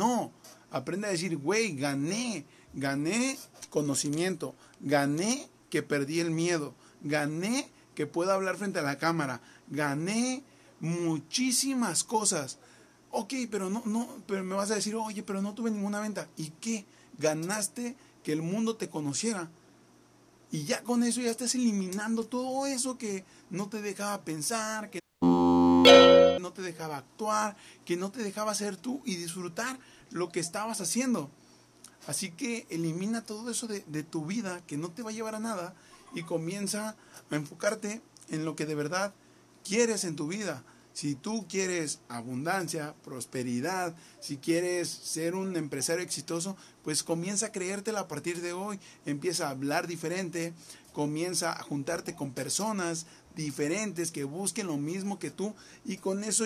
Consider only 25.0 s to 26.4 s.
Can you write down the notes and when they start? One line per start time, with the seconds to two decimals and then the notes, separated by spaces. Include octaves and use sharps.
25.22 F2
25.85 B4 C#5 F5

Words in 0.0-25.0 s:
No, aprende a decir, güey, gané, gané conocimiento, gané que perdí el miedo, gané que puedo hablar frente a la cámara, gané muchísimas cosas. Ok, pero no, no, pero me vas a decir, oye, pero no tuve ninguna venta. ¿Y qué? Ganaste que el mundo te conociera. Y ya con eso ya estás eliminando todo eso que no te dejaba pensar, que